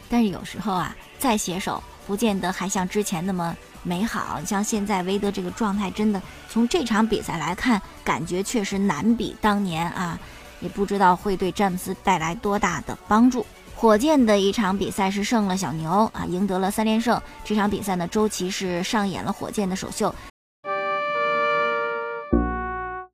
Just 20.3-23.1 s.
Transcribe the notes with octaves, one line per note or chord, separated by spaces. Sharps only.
G4 D5
A#4
A#1 F#4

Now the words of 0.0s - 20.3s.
但是有时候啊，再携手，不见得还像之前那么美好。像现在韦德这个状态，真的从这场比赛来看，感觉确实难比当年啊，也不知道会对詹姆斯带来多大的帮助。火箭的一场比赛是胜了小牛啊，赢得了三连胜。这场比赛呢，周琦是上演了火箭的首秀。